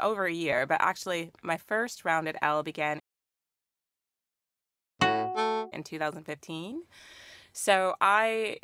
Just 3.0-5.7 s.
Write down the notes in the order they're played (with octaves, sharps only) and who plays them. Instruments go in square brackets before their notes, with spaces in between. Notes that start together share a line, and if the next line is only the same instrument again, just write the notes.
[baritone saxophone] A2 [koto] F#4
[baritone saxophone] A3